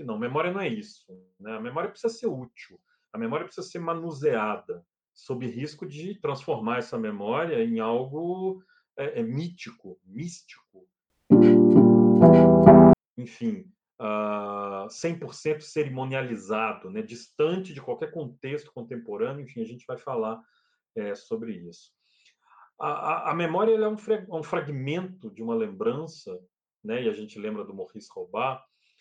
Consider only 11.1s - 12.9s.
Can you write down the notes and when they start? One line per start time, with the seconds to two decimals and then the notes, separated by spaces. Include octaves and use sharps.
11.30 A#2 G3 D4 F4
11.76 A#2 G3 D4 F4
12.21 E2 E3 G3
12.66 E2 E3 G3